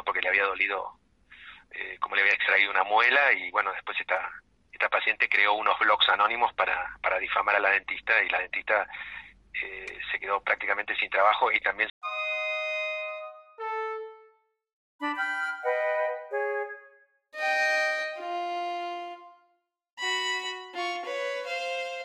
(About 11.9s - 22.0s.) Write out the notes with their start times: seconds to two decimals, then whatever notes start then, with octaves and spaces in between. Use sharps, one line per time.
12.05 D#5 F#5 C6 D#6
13.60 A4
14.99 D4 B5
15.16 G5 B5 F6 G6
15.63 B4 D#5 F#5 G5
16.31 G#4 C#5
17.36 D#5 G5
18.20 F4
19.99 F#4 B5
20.74 F4 C#6
21.05 B4 C#5
21.46 C5 F5